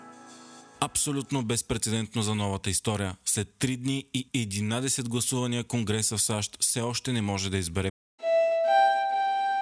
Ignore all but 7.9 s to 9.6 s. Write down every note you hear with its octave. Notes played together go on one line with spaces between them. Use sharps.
E5
G5
G5